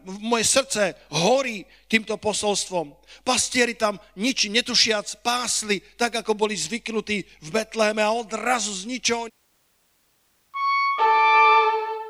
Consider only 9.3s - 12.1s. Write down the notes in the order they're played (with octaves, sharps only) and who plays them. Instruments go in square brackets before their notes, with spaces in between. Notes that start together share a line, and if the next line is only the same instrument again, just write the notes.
[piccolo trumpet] C#6
[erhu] A4 [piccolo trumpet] D6